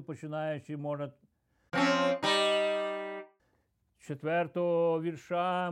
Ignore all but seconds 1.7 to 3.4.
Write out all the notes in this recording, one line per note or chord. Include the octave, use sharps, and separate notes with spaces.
F3 C4 C#4
G3 D#4